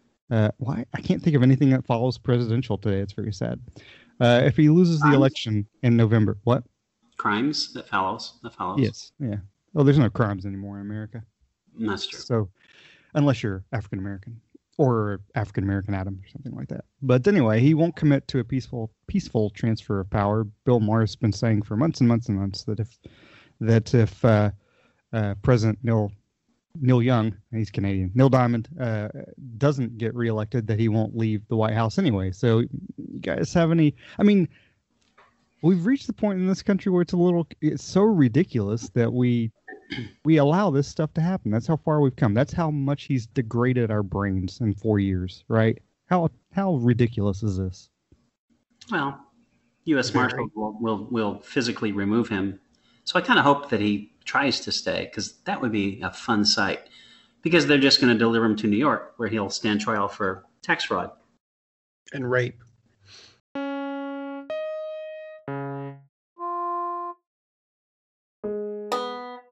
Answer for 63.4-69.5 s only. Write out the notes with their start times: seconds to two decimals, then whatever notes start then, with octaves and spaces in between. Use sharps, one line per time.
63.55 C#4
64.50 D#5
65.48 C#3
66.39 F4
68.44 G#3
68.92 B3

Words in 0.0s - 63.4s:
Uh, why I can't think of anything that follows presidential today. It's very sad. Uh, if he loses the election in November, what? crimes that follows that follows. Yes, yeah. Oh, there's no crimes anymore in America. that's true. So, unless you're African American or African American Adam or something like that. But anyway, he won't commit to a peaceful peaceful transfer of power. Bill Maher's been saying for months and months and months that if that if uh, uh, President Neil Neil Young, he's Canadian, Neil Diamond uh, doesn't get reelected, that he won't leave the White House anyway. So, you guys have any? I mean, we've reached the point in this country where it's a little it's so ridiculous that we we allow this stuff to happen. That's how far we've come. That's how much he's degraded our brains in four years, right? How how ridiculous is this? Well, U.S. Marshal will, will will physically remove him. So I kind of hope that he tries to stay because that would be a fun sight. Because they're just going to deliver him to New York, where he'll stand trial for tax fraud. And rape.